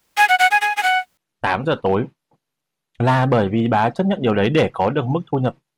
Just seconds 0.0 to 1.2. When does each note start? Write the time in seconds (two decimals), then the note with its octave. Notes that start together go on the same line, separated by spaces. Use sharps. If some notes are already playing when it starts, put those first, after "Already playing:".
0.17 G#5
0.29 F#5
0.39 F#5
0.51 G#5
0.61 G#5
0.77 G#5
0.83 F#5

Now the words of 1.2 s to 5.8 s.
8 giờ tối. Là bởi vì bà chấp nhận điều đấy để có được mức thu nhập